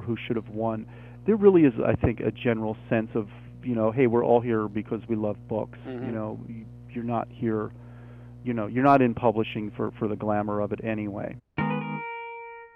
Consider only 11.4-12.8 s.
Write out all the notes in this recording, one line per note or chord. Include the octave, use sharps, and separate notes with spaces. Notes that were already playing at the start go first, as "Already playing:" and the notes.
D#3 G#3 B3 A#4
B4
A#4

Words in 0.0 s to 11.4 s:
who should have won. There really is, I think, a general sense of you know, hey, we're all here because we love books. Mhm. You know, you- you're not here. You know, you're not in publishing for for the glamour of it anyway.